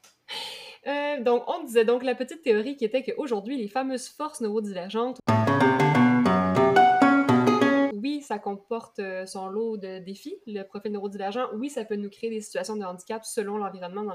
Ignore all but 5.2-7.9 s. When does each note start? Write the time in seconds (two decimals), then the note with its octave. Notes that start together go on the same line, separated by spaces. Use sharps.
5.28 A2
5.47 C#3
5.60 C3
5.80 D3
5.95 B2
6.25 F#2
6.56 C3
6.76 F#5
7.02 C#4
7.29 B2
7.47 G#4
7.61 C#4